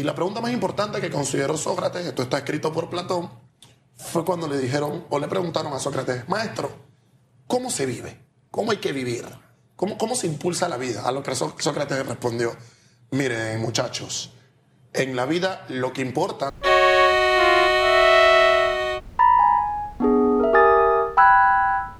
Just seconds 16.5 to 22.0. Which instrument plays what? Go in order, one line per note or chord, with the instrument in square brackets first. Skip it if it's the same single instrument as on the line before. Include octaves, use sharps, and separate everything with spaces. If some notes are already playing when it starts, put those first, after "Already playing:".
[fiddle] F#4 D#5 [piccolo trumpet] C#5
[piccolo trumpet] F4
E5
[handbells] A#5 B5 A6
G#5
B3 D4 G#4
A#4 E5
G4 A#4 E5 G#5 D#6 A6
G5 B5 E6 F#6 G#6